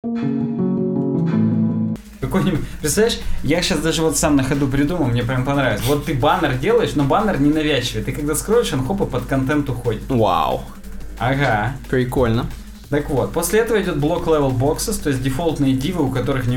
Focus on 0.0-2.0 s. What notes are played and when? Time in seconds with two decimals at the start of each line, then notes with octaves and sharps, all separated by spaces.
0.04 A#3
0.22 C#3
0.41 C#3
0.58 F#3
0.77 F#3
0.96 C#3
1.14 E3
1.33 A2
1.52 A2
1.69 A2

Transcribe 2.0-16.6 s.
Какой-нибудь, представляешь, я сейчас даже вот сам на ходу придумал, мне прям понравилось. Вот ты баннер делаешь, но баннер не навязчивый. Ты когда скроллишь, он хоп и под контент уходит. Вау. Ага. Прикольно. Так вот, после этого идет block level boxes, то есть дефолтные дивы, у которых не